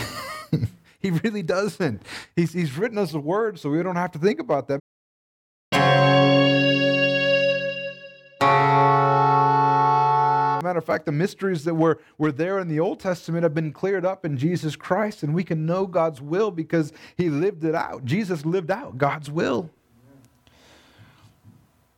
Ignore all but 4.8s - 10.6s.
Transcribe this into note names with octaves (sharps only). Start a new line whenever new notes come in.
C#3 F#3 C5 C#5
C#3 C#4 F#4 A4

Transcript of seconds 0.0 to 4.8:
he really doesn't. He's, he's written us a word so we don't have to think about that.